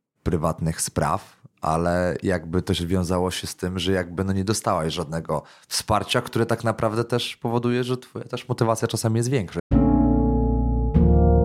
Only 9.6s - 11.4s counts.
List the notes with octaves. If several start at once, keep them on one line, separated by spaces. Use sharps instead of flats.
A#1 D3 A3 A#3 C4 C#4
D1 D#3 F3 A#3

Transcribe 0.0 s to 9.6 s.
prywatnych spraw, ale jakby też wiązało się z tym, że jakby no nie dostałaś żadnego wsparcia, które tak naprawdę też powoduje, że twoja też motywacja czasami jest większa.